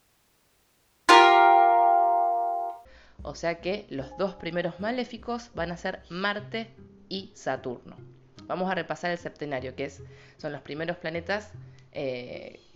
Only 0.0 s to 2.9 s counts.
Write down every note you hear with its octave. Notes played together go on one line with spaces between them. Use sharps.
F4 G4 A#4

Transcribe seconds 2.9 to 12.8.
O sea que los dos primeros maléficos van a ser Marte y Saturno. Vamos a repasar el septenario, que es, son los primeros planetas eh,